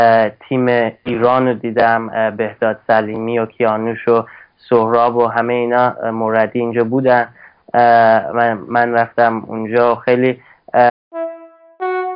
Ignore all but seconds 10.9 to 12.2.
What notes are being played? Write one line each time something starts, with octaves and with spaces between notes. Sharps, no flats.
E4
F#4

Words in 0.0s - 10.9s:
تیم ایران رو دیدم بهداد سلیمی و کیانوش و سهراب و همه اینا موردی اینجا بودن. من, من رفتم اونجا خیلی